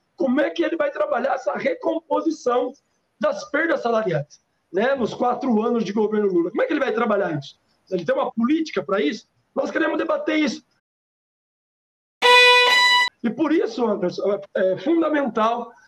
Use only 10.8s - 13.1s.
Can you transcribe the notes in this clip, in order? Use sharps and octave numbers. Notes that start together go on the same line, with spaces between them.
B4
B5